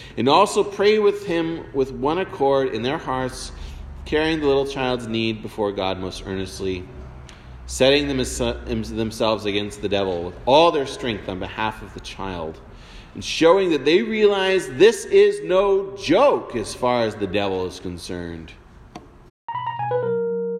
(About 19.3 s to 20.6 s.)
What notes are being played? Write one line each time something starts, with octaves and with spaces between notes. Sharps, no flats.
A#5
B2 B5
A#5
B2 G#5
B4
F#3 A#4
F#3